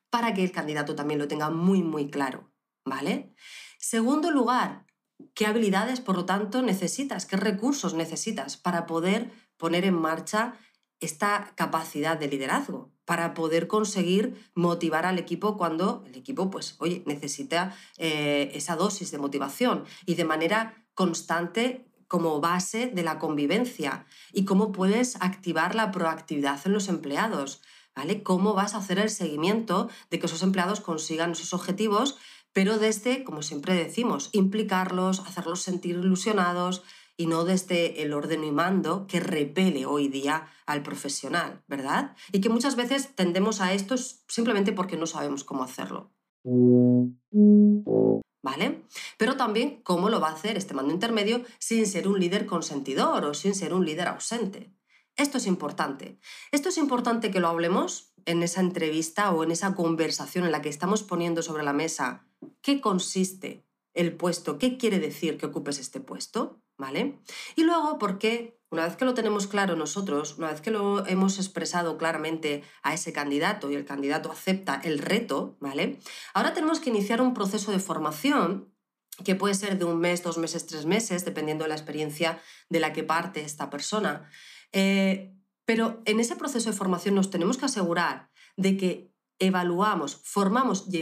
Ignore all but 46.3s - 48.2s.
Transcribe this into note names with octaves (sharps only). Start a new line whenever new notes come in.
B2
G#3
A1